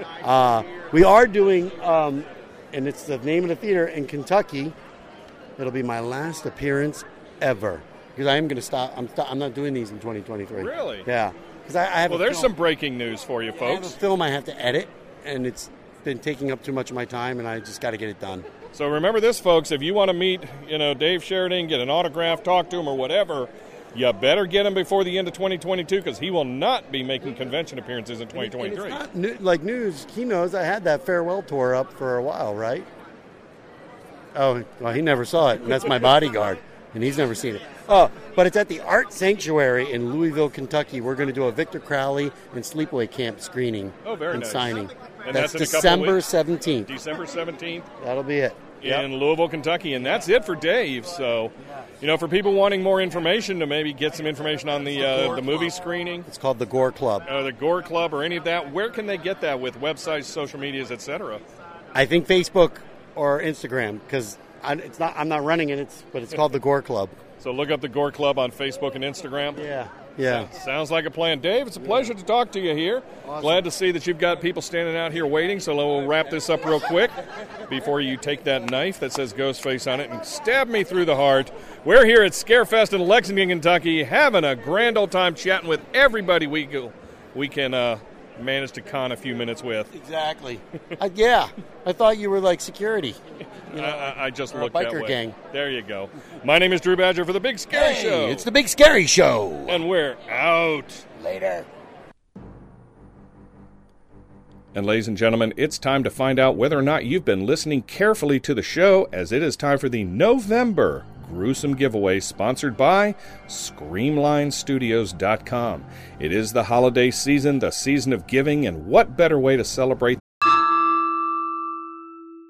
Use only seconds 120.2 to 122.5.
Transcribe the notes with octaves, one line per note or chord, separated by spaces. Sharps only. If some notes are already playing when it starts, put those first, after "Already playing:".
E4 D6 E6 E7